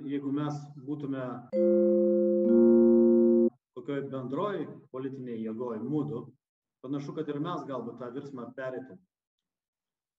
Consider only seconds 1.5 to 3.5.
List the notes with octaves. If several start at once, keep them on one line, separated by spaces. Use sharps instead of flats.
G#3 F4 C5
A#3 F4